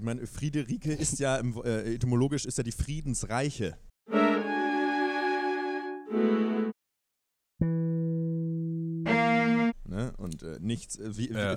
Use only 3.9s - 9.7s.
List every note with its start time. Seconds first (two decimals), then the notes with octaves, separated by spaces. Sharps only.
4.11 G#3 A3 D4 A#4 C#5 E5
4.43 D4 F#4 G#5
6.10 G#3 A3 B3 E4 F#4
7.61 E3
9.05 A#3 F5